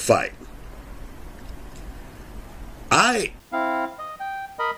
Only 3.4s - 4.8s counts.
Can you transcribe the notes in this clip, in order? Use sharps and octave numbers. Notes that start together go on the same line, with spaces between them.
C4 E4 F5
D#5
G5
A#4 D#5 B5